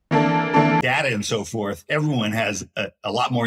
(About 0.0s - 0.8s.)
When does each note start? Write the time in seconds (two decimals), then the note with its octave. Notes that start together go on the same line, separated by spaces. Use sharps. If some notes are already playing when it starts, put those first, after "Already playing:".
0.11 E3 A#3 D4 A4
0.54 E3 A#3 D4 A4